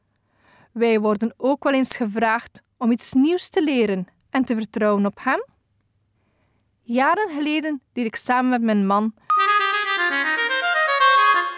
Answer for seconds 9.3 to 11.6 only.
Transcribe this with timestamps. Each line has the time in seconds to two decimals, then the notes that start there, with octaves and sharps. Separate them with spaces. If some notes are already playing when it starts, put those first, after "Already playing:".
Already playing: D#6
9.39 G4
9.47 G#4
9.60 G4
9.73 G#4
9.85 G4
9.98 F4
10.11 C#4
10.24 D#4
10.37 A#4
10.50 C5
10.62 F5
10.74 D#5
10.88 C#5
11.00 C5 C#6
11.17 G#4
11.34 F4